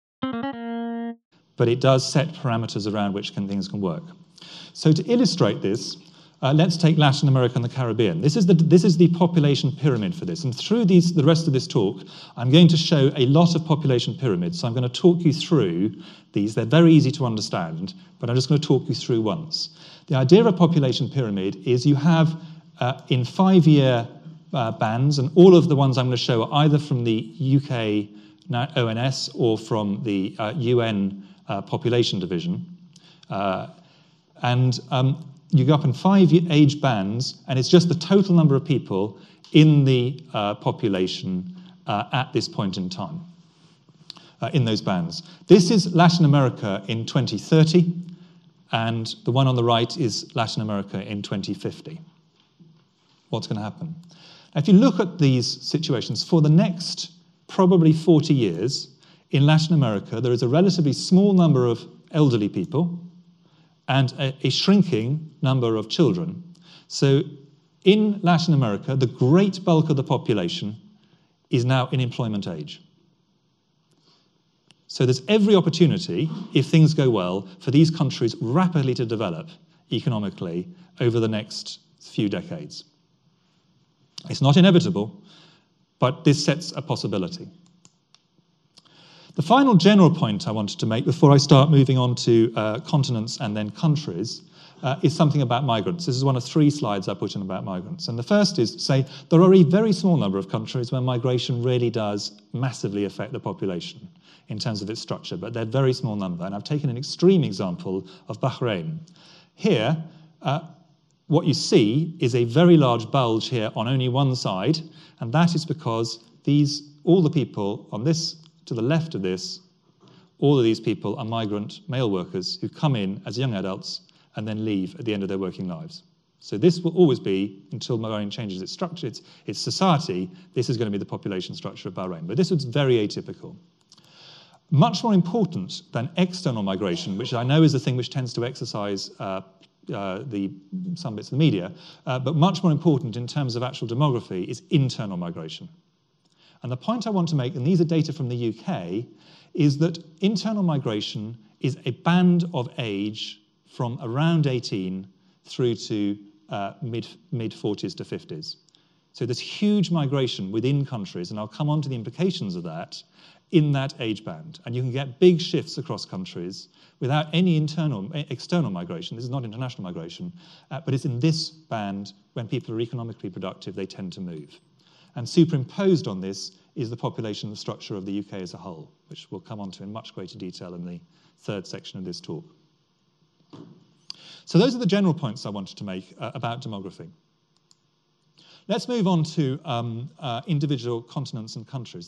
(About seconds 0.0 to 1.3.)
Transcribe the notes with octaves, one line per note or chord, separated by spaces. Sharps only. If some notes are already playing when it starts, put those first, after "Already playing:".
C4
A#3
C#4
A#3